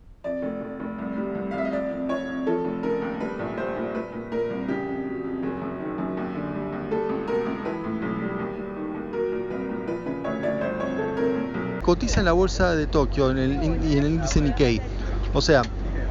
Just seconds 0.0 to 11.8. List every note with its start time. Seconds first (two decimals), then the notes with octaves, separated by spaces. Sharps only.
0.24 F2 D5
0.42 F1
0.61 F1
0.80 F1
0.98 C2
1.17 G3
1.35 C2
1.51 F5
1.54 C2 E5
1.65 D#5
1.72 F2 D5
1.91 F2
2.09 F2 C#5
2.28 F2
2.47 F3 A4
2.64 F1
2.83 C#3 A#4
3.02 D#2
3.20 G3 B4
3.39 A#1
3.57 G3 C5
3.76 A#2
3.95 A#2 B4
4.13 A#2
4.32 A#2 A#4
4.50 C2
4.68 C#3 G4
4.87 F2
5.06 F#3
5.24 F2
5.43 F#1 G#4
5.61 F#2
5.80 D#3
5.98 F#2
6.17 D#2
6.35 D3
6.54 G3
6.72 D#2
6.91 G3 A4
7.09 C#2
7.28 B2 A#4
7.46 C#2
7.65 E3 B4
7.84 A2
8.02 B1
8.20 G3
8.39 D#2
8.58 G3
8.76 D#3
8.94 D#2
9.13 F#3 A#4
9.32 A#2
9.50 C2 B4
9.69 A#2
9.87 F3 B4
10.06 C#3 B4
10.24 D2 C#5
10.43 D2 D5
10.61 G1 C5
10.80 F2 C#5
10.98 G1 A4
11.17 C3 A#4
11.36 A#2
11.54 B1